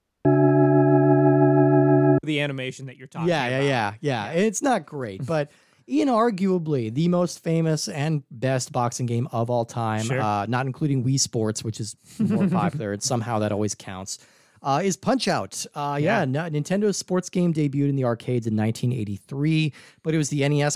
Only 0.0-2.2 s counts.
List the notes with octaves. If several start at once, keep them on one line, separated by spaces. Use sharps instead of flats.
C#3 D4 F#4 E5 G#5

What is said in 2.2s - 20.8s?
the animation that you're talking yeah, about. yeah, yeah, yeah. It's not great, but inarguably the most famous and best boxing game of all time, Sure. uh, not including Wii Sports, which is more popular. Somehow that always counts. Uh, is Punch Out. Uh, yeah, Yeah. no- Nintendo sports game debuted in the arcades in 1983, but it was the NES